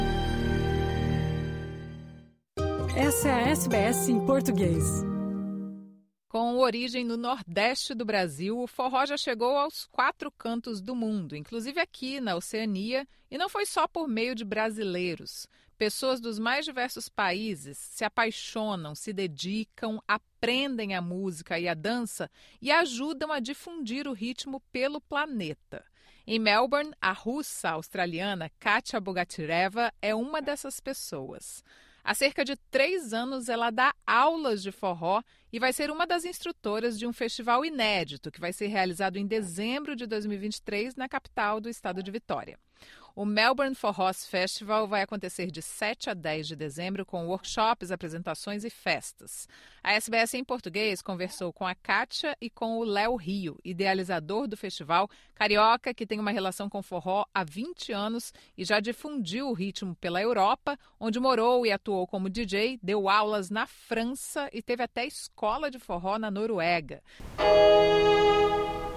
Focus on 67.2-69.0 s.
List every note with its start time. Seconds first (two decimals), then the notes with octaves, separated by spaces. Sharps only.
67.38 E3 G#4 D#5